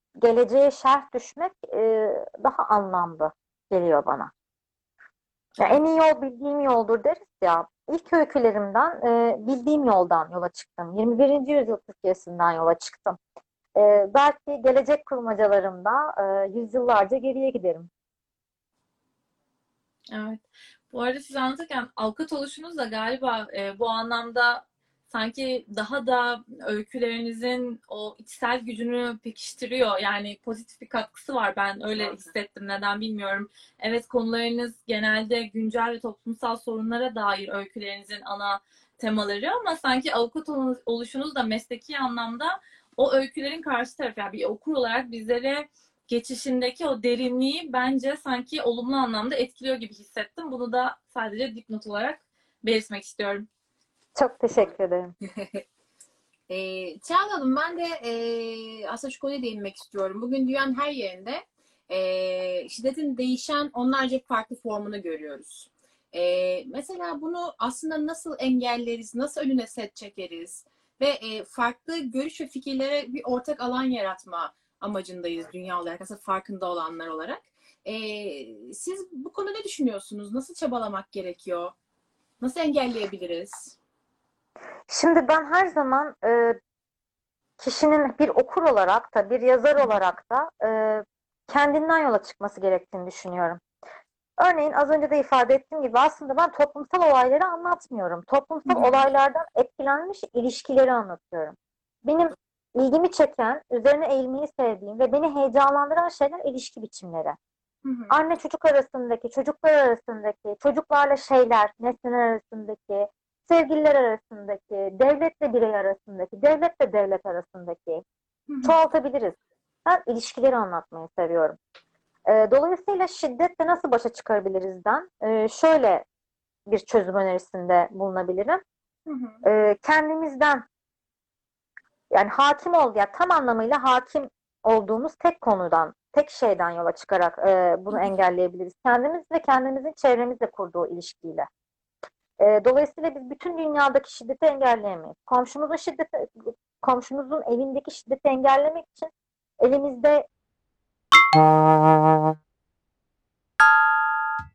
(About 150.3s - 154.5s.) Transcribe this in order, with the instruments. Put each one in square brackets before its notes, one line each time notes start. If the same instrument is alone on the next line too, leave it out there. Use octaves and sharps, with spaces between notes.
[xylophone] C#6 E6 C7
[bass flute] D#3 [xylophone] G5
[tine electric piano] A5 D#6 F6 G#6